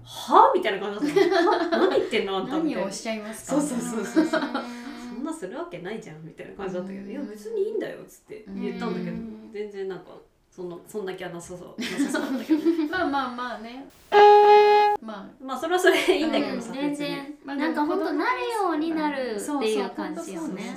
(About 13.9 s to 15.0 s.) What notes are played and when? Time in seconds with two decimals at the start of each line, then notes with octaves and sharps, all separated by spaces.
14.13 G#4
14.47 G#4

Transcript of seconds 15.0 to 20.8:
まあ。まあそれはそれでいいんだけうんどさ、全別に。然。まあなんか本当なるようになるってそういう感じよね。